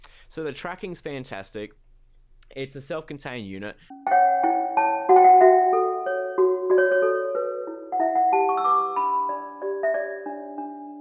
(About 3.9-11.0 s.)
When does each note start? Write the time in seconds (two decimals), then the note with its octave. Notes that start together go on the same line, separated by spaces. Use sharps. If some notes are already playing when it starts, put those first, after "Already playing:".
Already playing: C#4
4.07 G5
4.11 C#5 F#5
4.44 E4 G5
4.77 C#5 A5
5.09 F#4 F#5
5.16 G5
5.24 F#5
5.41 F#4 E5
5.73 A4
6.06 C#5
6.38 F#4
6.70 F#4 D5
6.78 C#5
6.92 C#5
7.02 A4
7.35 B4
7.67 E4
7.92 F#5
8.00 E4 E5
8.15 F#5
8.32 G4 A5
8.49 C#6
8.57 E6
8.64 B4 D6
8.96 D4 B5
9.29 D4 D5
9.62 G4 D5
9.83 E5
9.94 C#5 D5
10.26 D4
10.58 D4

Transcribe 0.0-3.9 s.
So the tracking's fantastic. It's a self-contained unit.